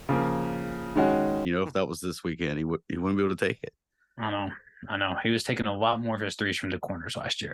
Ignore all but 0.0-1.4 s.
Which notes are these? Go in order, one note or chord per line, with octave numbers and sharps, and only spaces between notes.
C#3 F3 A#3
D#3 G#3 C#4 F#4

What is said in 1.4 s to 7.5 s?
You know, if that was this weekend, he would he wouldn't be able to take it. I know, I know. He was taking a lot more of his threes from the corners last year.